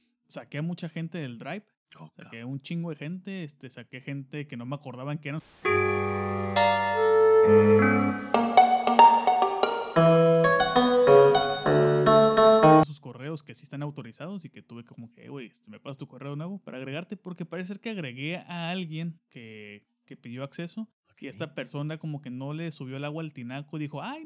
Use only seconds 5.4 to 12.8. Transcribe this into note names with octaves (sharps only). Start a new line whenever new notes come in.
G2 F#4 G#4 D7
D5 F5 A#5
A4
G#2
B3 C#4
A#3
F#5
A#3
A#5
F#5
G4
A#4
E3
C#5
F#5
B3
C#3
F#5
D2
A3
A3
D#3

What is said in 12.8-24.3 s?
sus correos, que sí están autorizados y que tuve como que, "Eh, güey, este, me pasas tu correo nuevo para agregarte porque parece ser que agregué a alguien que, que pidió acceso y esta persona como que no le subió el agua al tinaco y dijo, ay,